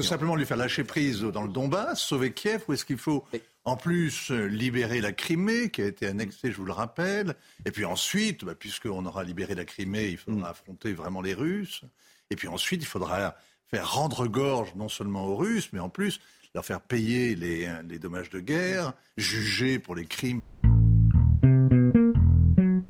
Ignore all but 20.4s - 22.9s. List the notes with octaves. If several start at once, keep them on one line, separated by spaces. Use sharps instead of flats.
A1
D#1
C3
B2
A#3
E1
F#3